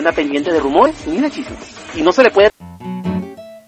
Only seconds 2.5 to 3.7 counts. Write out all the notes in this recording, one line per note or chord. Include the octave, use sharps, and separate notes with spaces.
F2
B2 F#3
F2 G#2 F#3 A3 D4 D#4
C#4 G4
E5